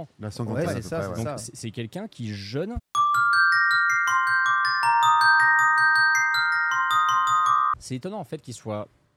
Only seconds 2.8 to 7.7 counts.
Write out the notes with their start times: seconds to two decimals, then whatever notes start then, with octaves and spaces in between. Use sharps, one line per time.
2.95 D6
3.14 F6
3.33 G6
3.52 A#6
3.71 F6
3.90 C7
4.07 C6
4.27 G6
4.46 D6
4.65 A6
4.83 A#5
5.03 D#6
5.21 G6
5.40 A#6
5.59 D#6
5.78 G6
5.96 G6
6.15 C7
6.34 F6
6.52 A#6
6.71 C6
6.91 D#6
7.09 C6
7.27 D#6
7.46 D6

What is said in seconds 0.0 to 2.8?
ans. ouais. ça. Donc c'est c'est quelqu'un qui jeune.